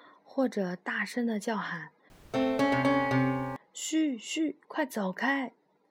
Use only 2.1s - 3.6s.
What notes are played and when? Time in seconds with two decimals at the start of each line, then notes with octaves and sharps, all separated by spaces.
2.34 A3 C4
2.59 C#4
2.72 C3
2.85 C#4
3.11 C3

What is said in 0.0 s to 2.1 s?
或者大声的叫喊